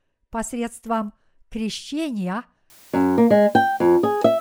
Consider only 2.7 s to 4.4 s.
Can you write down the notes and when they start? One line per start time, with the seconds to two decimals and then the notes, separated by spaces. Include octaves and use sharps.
2.93 F#2
3.18 A#3
3.30 G#3
3.55 G5
3.80 F2
4.03 G#4
4.24 E5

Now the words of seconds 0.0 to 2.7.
посредством крещения,